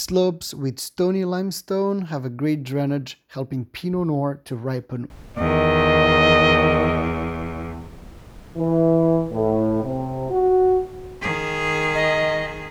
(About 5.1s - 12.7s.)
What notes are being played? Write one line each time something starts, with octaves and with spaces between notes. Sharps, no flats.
E2 D#3 D#5
E3
A2
C3
F#4
D#3 G#4
D#5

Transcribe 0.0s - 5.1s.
slopes with stony limestone have a great drainage, helping Pinot Noir to ripen